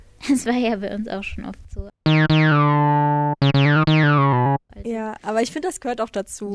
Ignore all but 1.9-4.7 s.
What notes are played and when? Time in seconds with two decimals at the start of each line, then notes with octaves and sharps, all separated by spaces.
2.06 D#3
2.30 D#3
2.52 D3
3.42 C#3
3.54 C#3
3.65 D3
3.76 D#3
3.87 D#3
4.03 D3
4.18 C#3
4.32 B2
4.46 C#3